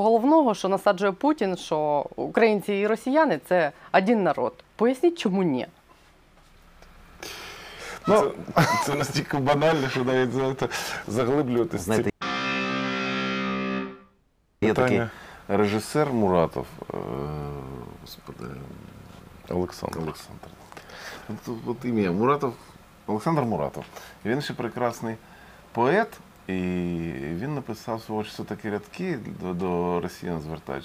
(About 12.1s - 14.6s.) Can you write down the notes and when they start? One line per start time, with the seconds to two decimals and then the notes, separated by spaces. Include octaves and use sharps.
12.22 G3 C4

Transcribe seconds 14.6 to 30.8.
є питання. Режисер Муратов, е, господи, Олександр. Олександр. От, от ім'я Муратов, Олександр Муратов. Він ще прекрасний поет, і він написав свого часу такі рядки до, до росіян звертають,